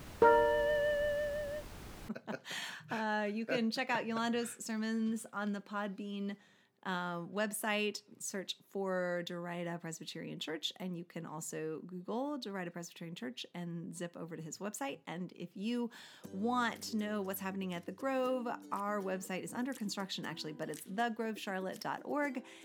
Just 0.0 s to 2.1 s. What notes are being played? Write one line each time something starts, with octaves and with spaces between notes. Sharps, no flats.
A#4 D5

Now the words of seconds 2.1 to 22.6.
uh, you can check out Yolanda's sermons on the Podbean uh, website, search for Derita Presbyterian Church, and you can also Google Derita Presbyterian Church and zip over to his website. And if you want to know what's happening at the Grove, our website is under construction actually, but it's thegrovecharlotte.org,